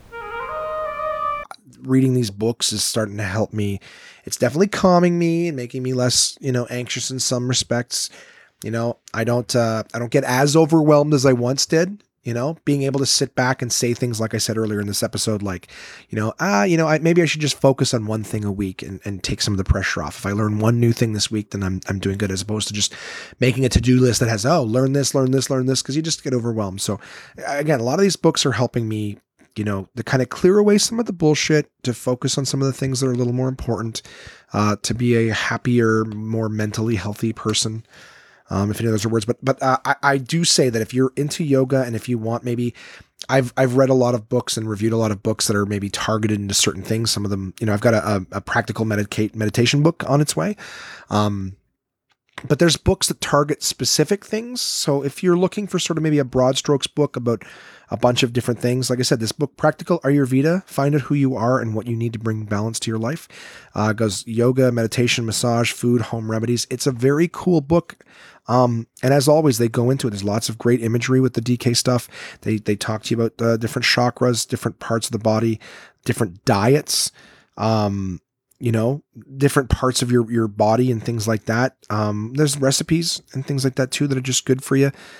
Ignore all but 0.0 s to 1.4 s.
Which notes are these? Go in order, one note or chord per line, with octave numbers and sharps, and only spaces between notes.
A#4
G#4
A#4
C5
D#5
D5
D#5
D5